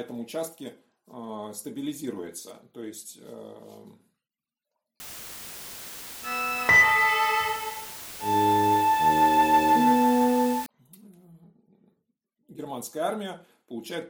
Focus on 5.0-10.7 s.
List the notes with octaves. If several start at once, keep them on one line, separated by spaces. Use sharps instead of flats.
B3 E6
A4 D#5 B6
G#2 A5
D#2
B3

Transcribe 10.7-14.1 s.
германская армия получает